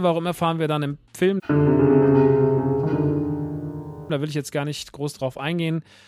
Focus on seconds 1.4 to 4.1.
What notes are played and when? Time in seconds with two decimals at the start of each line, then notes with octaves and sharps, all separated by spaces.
1.49 D3
1.67 C3
1.79 C#3
1.90 C3
2.02 C#3
2.14 C3
2.39 C3
2.57 C#3
2.83 D#3
2.93 D3